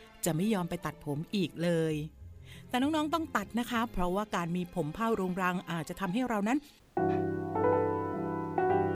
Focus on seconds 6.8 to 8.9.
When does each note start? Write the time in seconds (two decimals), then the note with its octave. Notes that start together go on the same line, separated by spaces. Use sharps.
6.97 G2 E3 F#4
7.54 G2 E3 A4
7.64 B4
7.72 A4
8.12 G2 E3
8.58 F#4
8.69 G2 E3 G4